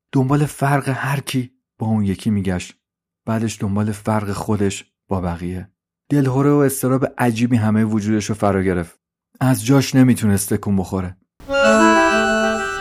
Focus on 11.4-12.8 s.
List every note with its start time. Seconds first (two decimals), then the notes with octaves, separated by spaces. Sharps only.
11.48 C#4 F6
11.63 A3 E6 F#6
11.79 E4
11.95 G4
12.11 A3
12.26 A3
12.42 G4
12.57 G4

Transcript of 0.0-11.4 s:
دنبال فرق هر کی با اون یکی میگشت. بعدش دنبال فرق خودش با بقیه. دلهوره و استراب عجیبی همه وجودش رو فرا گرفت. از جاش نمی‌تونست تکون بخوره.